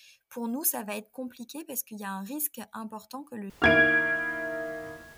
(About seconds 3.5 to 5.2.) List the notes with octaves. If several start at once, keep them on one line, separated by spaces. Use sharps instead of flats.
D#3 A#3 E4 F6 G#6 D7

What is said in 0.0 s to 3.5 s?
pour nous, ça va être compliqué parce qu'il y a un risque important que le